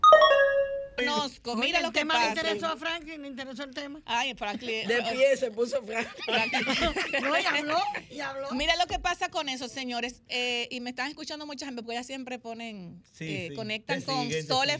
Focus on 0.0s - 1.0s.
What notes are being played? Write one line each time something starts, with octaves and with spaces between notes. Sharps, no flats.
D#6
D#5
C#6
C#5